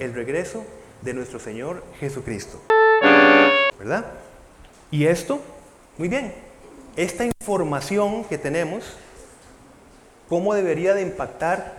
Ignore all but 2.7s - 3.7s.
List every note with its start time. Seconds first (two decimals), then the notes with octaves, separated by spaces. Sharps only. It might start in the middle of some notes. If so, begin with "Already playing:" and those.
Already playing: A4
3.01 C#3 G3 B3 D4 C#5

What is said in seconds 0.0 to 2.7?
el regreso de nuestro Señor Jesucristo,